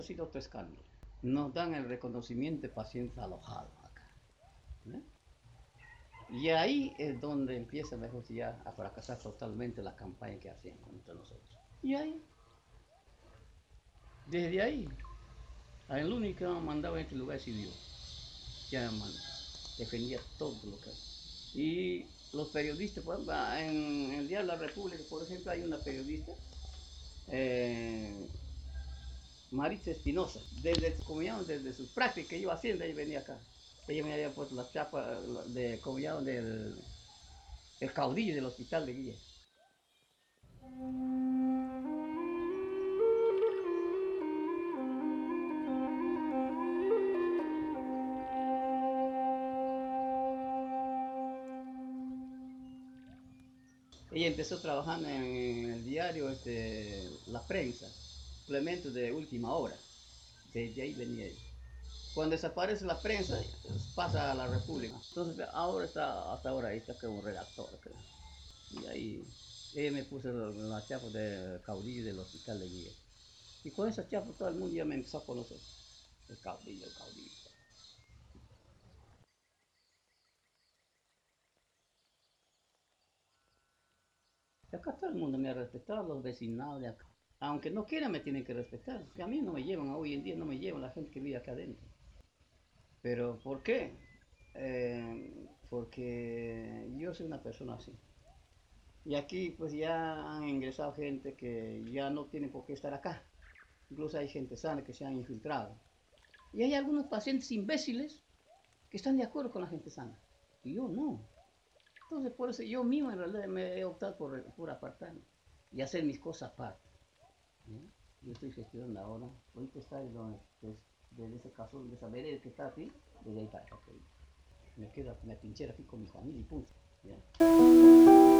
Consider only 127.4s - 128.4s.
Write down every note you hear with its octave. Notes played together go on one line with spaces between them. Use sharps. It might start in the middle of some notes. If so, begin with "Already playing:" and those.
Already playing: E4
B3
E4
G4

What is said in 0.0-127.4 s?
ha sido otro escándalo. Nos dan el reconocimiento de pacientes alojados acá. Y ahí es donde empieza mejor ya a fracasar totalmente la campaña que hacían contra nosotros. Y ahí, desde ahí, el único que nos mandaba en este lugar es Dios. Ya defendía todo lo que y los periodistas, pues, en el Día de la República, por ejemplo, hay una periodista, eh, Maritza Espinosa, desde, como desde su práctica que iba haciendo, ella venía acá. Ella me había puesto la chapa de, como del el caudillo del hospital de Guille. Ella empezó trabajando en el diario este, La Prensa, suplemento de última hora. Desde ahí venía ella. Cuando desaparece la prensa, pasa a la República. Entonces ahora está, hasta ahora ahí está como redactor. Y ahí me puso la chapa de caudillo del hospital de guía. Y con esa chapa todo el mundo ya me empezó a conocer. El caudillo, el caudillo. Acá todo el mundo me ha respetado, los vecinados de acá. Aunque no quieran me tienen que respetar. Que a mí no me llevan, hoy en día no me llevan la gente que vive acá adentro. Pero ¿por qué? Eh, porque yo soy una persona así. Y aquí pues ya han ingresado gente que ya no tiene por qué estar acá. Incluso hay gente sana que se han infiltrado. Y hay algunos pacientes imbéciles que están de acuerdo con la gente sana. Y yo no. Entonces por eso yo mismo en realidad me he optado por, apartarme y hacer mis cosas aparte. Yo estoy gestionando ahora. Ahorita está donde, pues, desde ese caso, de esa vereda que está aquí, desde ahí para acá. pues. Me quedo, me pinchera aquí con mi familia y punto.